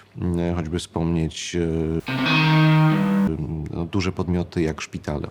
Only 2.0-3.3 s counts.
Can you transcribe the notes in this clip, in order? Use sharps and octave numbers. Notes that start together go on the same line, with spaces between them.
C3
C3
D#3
G2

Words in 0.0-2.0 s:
choćby wspomnieć